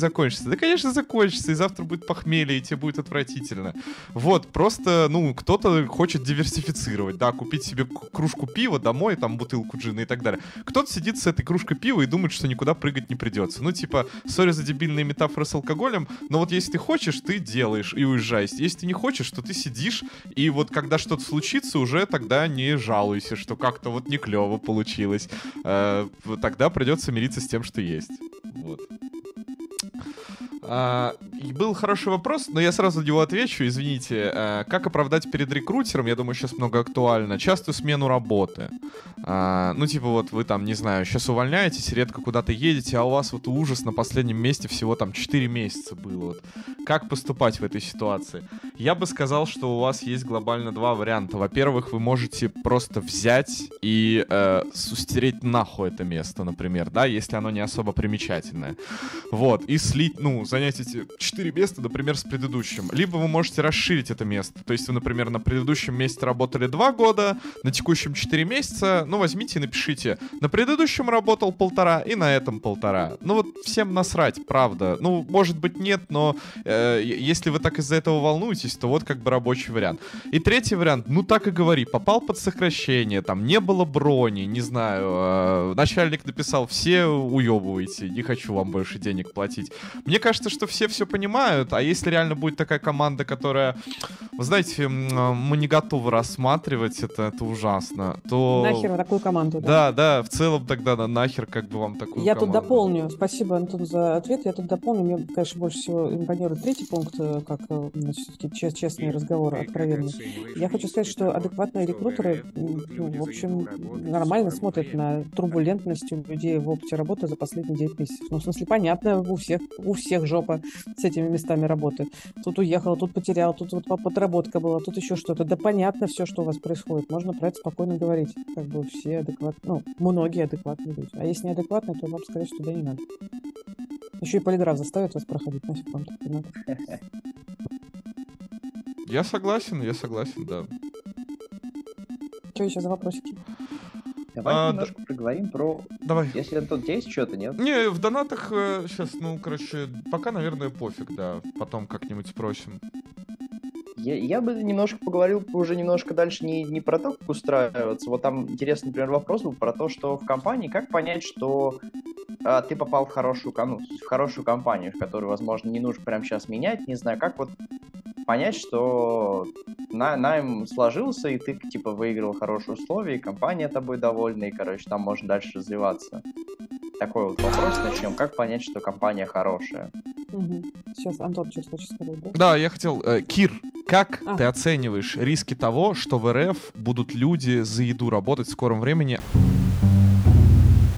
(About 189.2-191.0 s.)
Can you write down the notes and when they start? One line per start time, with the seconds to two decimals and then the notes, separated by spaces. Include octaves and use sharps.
189.34 G#1 F#2 C3
189.82 G2
190.25 B1 F2 G#2 B2